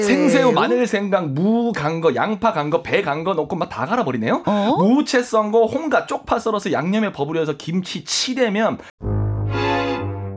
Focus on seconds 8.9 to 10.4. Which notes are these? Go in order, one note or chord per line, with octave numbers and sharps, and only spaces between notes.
G#1
C#4 F4 G#4 B4 A5
G2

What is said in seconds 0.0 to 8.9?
생새우, 마늘, 생강, 무간 거, 양파 간 거, 배간거 넣고 막다 갈아버리네요. 어? 무채 썬 거, 홍가, 쪽파 썰어서 양념에 버무려서 김치 치대면